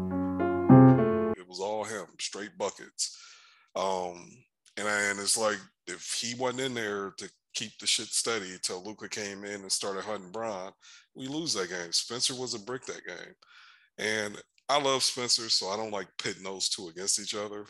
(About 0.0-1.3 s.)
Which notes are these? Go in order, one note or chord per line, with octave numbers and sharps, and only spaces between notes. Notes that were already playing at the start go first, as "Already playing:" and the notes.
Already playing: F#2
C#4
F4
C3 G#4
A3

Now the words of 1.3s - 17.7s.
It was all him, straight buckets. Um, and I, and it's like if he wasn't in there to keep the shit steady till Luka came in and started hunting Bron, we lose that game. Spencer was a brick that game, and I love Spencer, so I don't like pitting those two against each other.